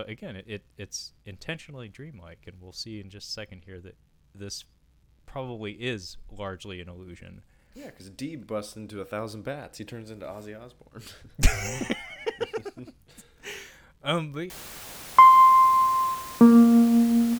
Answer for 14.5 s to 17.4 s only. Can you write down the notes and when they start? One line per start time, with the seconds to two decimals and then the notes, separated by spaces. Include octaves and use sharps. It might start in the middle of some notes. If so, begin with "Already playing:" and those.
15.19 C6
16.41 A#3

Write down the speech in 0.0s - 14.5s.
again, it, it it's intentionally dreamlike, and we'll see in just a second here that this probably is largely an illusion. Yeah, because D busts into a thousand bats. He turns into Ozzy Osbourne. Um, but